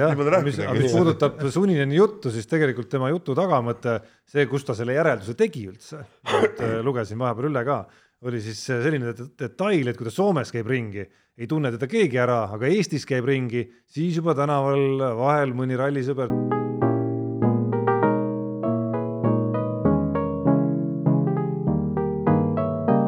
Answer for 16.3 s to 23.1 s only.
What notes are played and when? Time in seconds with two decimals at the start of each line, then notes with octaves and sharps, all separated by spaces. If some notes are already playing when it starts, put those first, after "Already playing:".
Already playing: B2 G#3 B3 D#4 G4
16.51 G#4
16.82 A#2 A#3 C#4 E4 G4
17.42 A#2 G#3 B3 G#4
17.72 G4 A#4
17.87 G4 A#4
18.03 B2 G#3 D#4 A#4 C#5
18.63 A#2 A#3 E4 C#5 E5
18.94 G#4 B4
19.24 A#2 G#3 D#4 A#4 C#5
19.54 B4 D#5
19.85 E2 D#3 G#3 C#4
20.15 A#4 C#5
20.45 C#3 E3 G#3 C#4 E4
21.06 C#3 E3 G#3 G#4
21.27 G4
21.37 G#4
21.67 E2 D#3 G3 A#3
21.97 G4 A#4
22.27 G2 D#3 A#3 G#4 B4
22.57 C#5 E5
22.88 C#3 G3 A#3 D#5 G5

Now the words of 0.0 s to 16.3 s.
nii palju, rääkida mis. puudutab Sunineni juttu, siis tegelikult tema jutu tagamõte, see, kus ta selle järelduse tegi üldse, et äh, lugesin vahepeal üle ka, oli siis selline det- detail, et kui ta Soomes käib ringi, ei tunne teda keegi ära, aga Eestis käib ringi, siis juba tänaval vahel mõni rallisõber